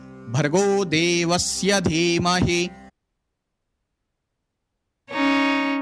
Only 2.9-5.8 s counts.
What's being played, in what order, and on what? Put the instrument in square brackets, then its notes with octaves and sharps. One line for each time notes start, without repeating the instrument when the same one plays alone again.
[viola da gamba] C#4 D#4 C#5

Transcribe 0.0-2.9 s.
भर्गो देवस्य धीमहि